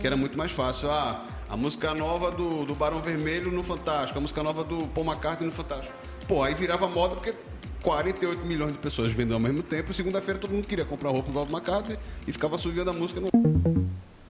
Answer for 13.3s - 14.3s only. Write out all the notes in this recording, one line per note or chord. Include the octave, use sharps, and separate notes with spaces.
A#3
D#3
F2
E3
F#2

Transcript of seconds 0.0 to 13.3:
Que era muito mais fácil. Ah, a música nova do, do Barão Vermelho no Fantástico, a música nova do Paul McCartney no Fantástico. Pô, aí virava moda porque 48 milhões de pessoas vendendo ao mesmo tempo. Segunda-feira todo mundo queria comprar roupa igual do McCartney e ficava subindo a música no